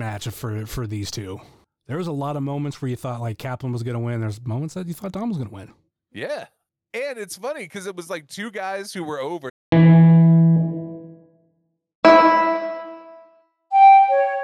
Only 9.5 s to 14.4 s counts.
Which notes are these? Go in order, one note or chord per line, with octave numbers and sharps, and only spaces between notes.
E3
E4
G5
C#5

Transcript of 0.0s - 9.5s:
match for for these two. There was a lot of moments where you thought like Kaplan was going to win. There's moments that you thought Dom was going to win. Yeah. And it's funny because it was like two guys who were over.